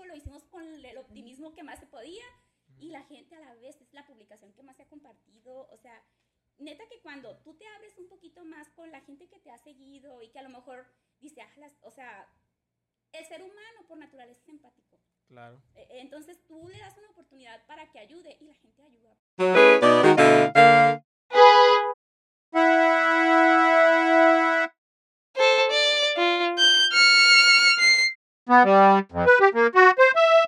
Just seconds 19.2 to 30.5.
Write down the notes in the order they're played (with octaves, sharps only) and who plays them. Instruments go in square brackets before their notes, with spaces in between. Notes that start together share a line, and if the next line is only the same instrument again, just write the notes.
[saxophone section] F#3
A3 C#4 E4 G#4 B4
B2 B3 D#4 D5
D#3 G#3 F#4
B2 D3 A3 E4 D#5 F5
D3 A#3 F5
[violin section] G#4 B4
[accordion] E4 E5 F#5
[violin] A4 C5
D5
F4
G6
F6 C#7
C7
[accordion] B3
G3
F2
B4
G4
A#3
F#4
C5
E5